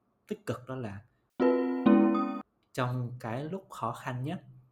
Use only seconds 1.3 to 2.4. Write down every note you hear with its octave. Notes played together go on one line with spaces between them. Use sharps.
C4 F4 F#4 B4
G#3 B3 C#4 E4
D#6